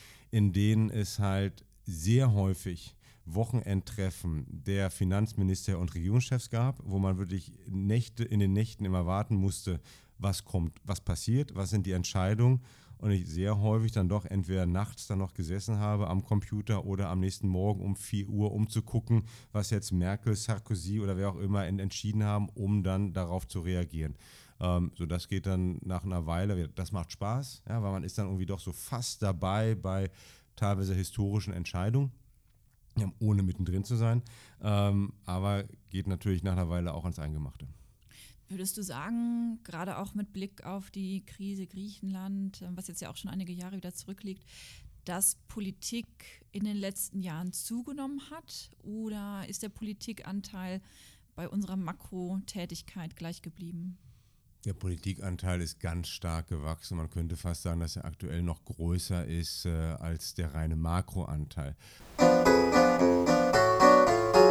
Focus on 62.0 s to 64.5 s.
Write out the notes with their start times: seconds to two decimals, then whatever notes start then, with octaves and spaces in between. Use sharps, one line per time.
62.19 F3 B3 D4
62.45 F2 G#4 B4
62.72 F3 B3 D4
63.00 F2
63.27 F3 B3 D4
63.53 A2 F#4 A4
63.80 F#3 B3 D4 F#4
64.07 A2 F4
64.34 F#3 F4 G#4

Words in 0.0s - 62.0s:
in denen es halt sehr häufig Wochenendtreffen der Finanzminister und Regierungschefs gab, wo man wirklich Nächte, in den Nächten immer warten musste, was kommt, was passiert, was sind die Entscheidungen. Und ich sehr häufig dann doch entweder nachts dann noch gesessen habe am Computer oder am nächsten Morgen um 4 Uhr, um zu gucken, was jetzt Merkel, Sarkozy oder wer auch immer entschieden haben, um dann darauf zu reagieren. Ähm, so, das geht dann nach einer Weile, das macht Spaß, ja, weil man ist dann irgendwie doch so fast dabei bei teilweise historischen Entscheidungen ohne mittendrin zu sein. Ähm, aber geht natürlich nach einer Weile auch ans Eingemachte. Würdest du sagen, gerade auch mit Blick auf die Krise Griechenland, ähm, was jetzt ja auch schon einige Jahre wieder zurückliegt, dass Politik in den letzten Jahren zugenommen hat? Oder ist der Politikanteil bei unserer Makrotätigkeit gleich geblieben? Der Politikanteil ist ganz stark gewachsen. Man könnte fast sagen, dass er aktuell noch größer ist äh, als der reine Makroanteil.